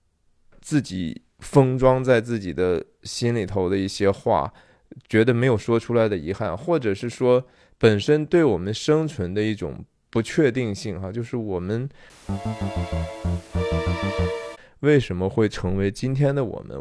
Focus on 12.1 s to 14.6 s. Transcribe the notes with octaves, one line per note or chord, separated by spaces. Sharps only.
G2 E4 A4 C#5 F5
A2
G2
F2
E2
F2
F2 E4 A#4 D5
E2
F2
G2
F2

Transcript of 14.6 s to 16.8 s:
为什么会成为今天的我们？